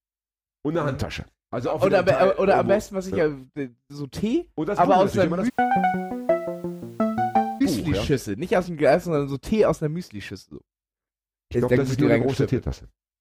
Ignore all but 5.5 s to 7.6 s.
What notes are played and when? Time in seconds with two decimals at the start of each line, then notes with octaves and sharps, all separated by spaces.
5.58 B3 F#5
5.71 F#3 G5
5.84 F#5
5.94 F#3
6.11 B3
6.29 F3 E5
6.47 F3
6.64 F3
6.82 A#2
7.00 A3 E5
7.18 A#2 F#5
7.35 A3 G5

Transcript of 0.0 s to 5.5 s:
Und eine Handtasche. Also auch Oder, Teil oder am besten, was ich Ja. so Tee, das aber aus einer Buch, ja.